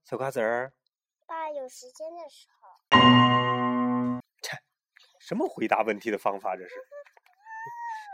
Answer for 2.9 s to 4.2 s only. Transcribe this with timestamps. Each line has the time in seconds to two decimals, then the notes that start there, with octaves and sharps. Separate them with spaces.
2.92 B2 C6 A#6 F7